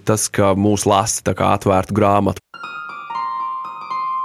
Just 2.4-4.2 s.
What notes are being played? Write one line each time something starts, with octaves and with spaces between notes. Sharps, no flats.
F6
D#6
D6
A#5 C6
D6
D#6
D6
C6